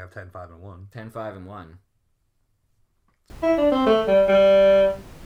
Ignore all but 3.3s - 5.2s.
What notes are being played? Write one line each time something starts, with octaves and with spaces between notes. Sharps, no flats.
E4
D4
C4
A3
G3
G3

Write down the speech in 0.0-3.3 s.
have 10, 5, and 1. 10 5 and 1. It's